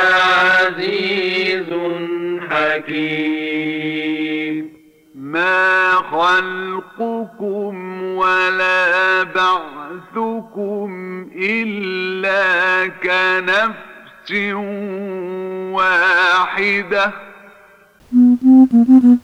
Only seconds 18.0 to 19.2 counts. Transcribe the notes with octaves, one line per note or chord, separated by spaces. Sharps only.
B3
C4
A#3
C4
B3